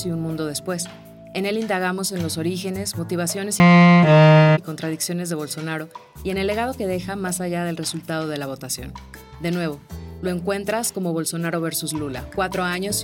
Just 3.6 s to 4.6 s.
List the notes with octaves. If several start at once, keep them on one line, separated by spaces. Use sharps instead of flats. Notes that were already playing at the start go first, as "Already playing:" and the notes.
Already playing: F3
D#3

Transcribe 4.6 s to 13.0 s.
y contradicciones de Bolsonaro y en el legado que deja más allá del resultado de la votación. De nuevo, lo encuentras como Bolsonaro versus Lula, cuatro años